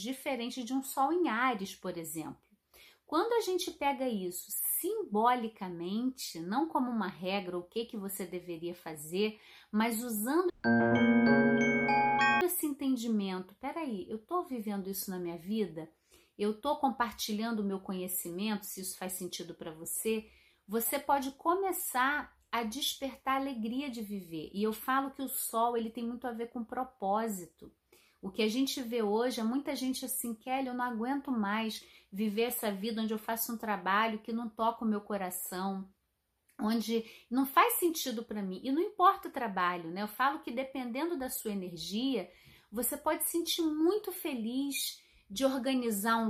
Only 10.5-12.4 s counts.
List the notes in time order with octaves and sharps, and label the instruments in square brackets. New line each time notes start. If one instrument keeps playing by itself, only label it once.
[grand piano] A#2 A#3 [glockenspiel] G6
[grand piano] A#2 A#3
B3
[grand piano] A#2 A#3 [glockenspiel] C#7 G7
[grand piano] C#3 C#4 [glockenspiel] G6
[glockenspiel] C#7 G7
G#5
C#6 G6 A#6 D#7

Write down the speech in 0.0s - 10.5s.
diferentes de um sol em Ares, por exemplo. Quando a gente pega isso simbolicamente, não como uma regra, o que que você deveria fazer, mas usando